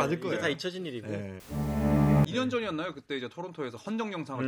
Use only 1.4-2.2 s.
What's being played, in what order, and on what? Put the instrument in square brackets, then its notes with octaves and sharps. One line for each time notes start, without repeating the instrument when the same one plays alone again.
[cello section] D2 D3 G#3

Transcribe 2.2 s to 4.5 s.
2년 전이었나요? 그때 이제 토론토에서 헌정 영상을 음.